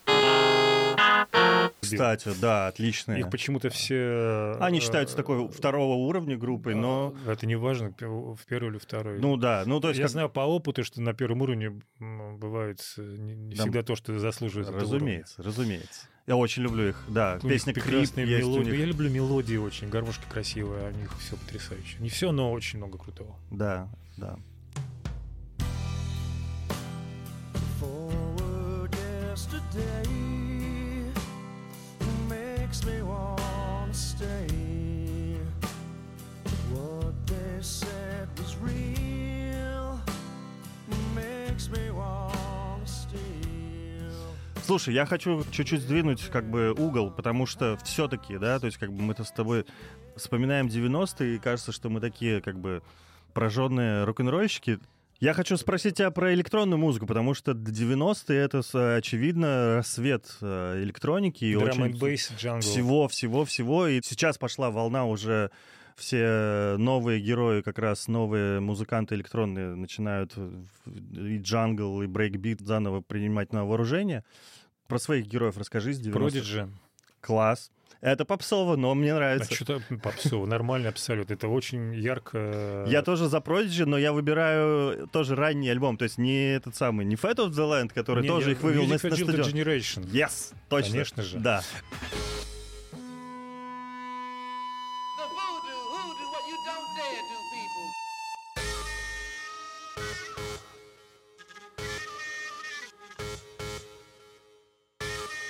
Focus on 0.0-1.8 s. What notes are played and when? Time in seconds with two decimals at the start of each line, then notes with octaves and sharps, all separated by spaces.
0.08 B1 D3 G#4
0.23 C3 D#3
0.98 G#3 B3 G#4
1.34 F3 F#3 A3 A#4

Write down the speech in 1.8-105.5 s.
кстати, да, отличные. Их почему-то все... Они э, считаются такой второго уровня группой, но... Это не важно, в первой или второй. Ну да, ну то есть... я как- знаю по опыту, что на первом уровне бывает э, не, не Да. всегда то, что заслуживает Разумеется, разумеется. Я очень люблю их, да. У Песня Крип прекрасные у мелодии. них. Я люблю мелодии очень, гармошка красивая, у них все потрясающе. Не все, но очень много крутого. Да, да. Слушай, я хочу чуть-чуть сдвинуть как бы угол, потому что все-таки, да, то есть как бы мы-то с тобой вспоминаем 90-е, и кажется, что мы такие как бы прожженные рок-н-ролльщики. Я хочу спросить тебя про электронную музыку, потому что 90-е это, очевидно, расцвет э, электроники. И очень всего, всего, всего. И сейчас пошла волна уже все новые герои, как раз новые музыканты электронные начинают и джангл, и брейкбит заново принимать на вооружение. Про своих героев расскажи с 90-х. Продиджи. Класс. Это попсово, но мне А нравится. что-то попсово, нормально абсолютно. Это очень ярко. Я тоже за Prodigy, но я выбираю тоже ранний альбом, то есть не этот самый, не Fat of the Land, который Не, тоже их вывел на, на стадион. Generation. Yes, точно. Конечно же. Да.